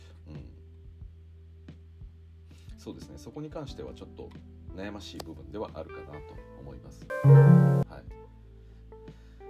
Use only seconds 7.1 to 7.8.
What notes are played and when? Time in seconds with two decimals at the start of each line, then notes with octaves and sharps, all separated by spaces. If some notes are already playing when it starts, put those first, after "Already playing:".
Already playing: C5 D5
7.23 C#3
7.28 A#4
7.34 G4 A4
7.46 F3